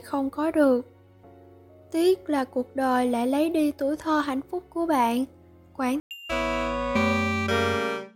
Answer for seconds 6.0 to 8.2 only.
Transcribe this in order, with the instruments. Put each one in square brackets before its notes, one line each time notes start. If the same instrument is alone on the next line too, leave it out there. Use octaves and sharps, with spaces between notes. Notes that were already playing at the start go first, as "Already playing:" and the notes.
[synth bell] F7
[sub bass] A1 [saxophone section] B3 C#5 [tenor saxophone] E4
[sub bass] F#2 [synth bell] A3 [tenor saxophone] G4
[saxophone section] C#3 A#3 A#4 [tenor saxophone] G3